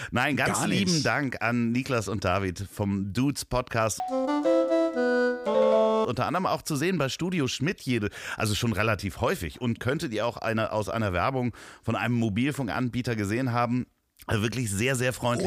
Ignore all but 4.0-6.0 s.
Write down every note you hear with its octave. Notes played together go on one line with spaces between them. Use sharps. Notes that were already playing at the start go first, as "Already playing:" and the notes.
Already playing: F#5
C4
D4
E4 C5
E4
B3
A3 D5
C5
D5
E5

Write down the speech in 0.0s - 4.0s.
Nein, ganz Gar nicht. lieben Dank an Niklas und David vom Dudes Podcast.